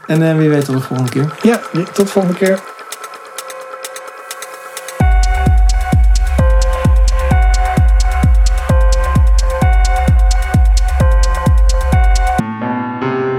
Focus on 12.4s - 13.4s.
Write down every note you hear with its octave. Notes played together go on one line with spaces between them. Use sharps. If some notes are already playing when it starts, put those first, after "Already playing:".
Already playing: A2
B2
C3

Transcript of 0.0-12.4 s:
En wie weet tot de volgende keer. Ja, tot de volgende keer.